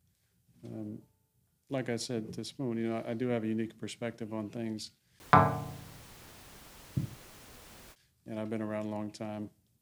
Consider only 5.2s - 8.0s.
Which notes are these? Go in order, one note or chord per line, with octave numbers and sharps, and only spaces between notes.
F#2 A#2 D3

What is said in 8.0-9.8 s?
and I've been around a long time.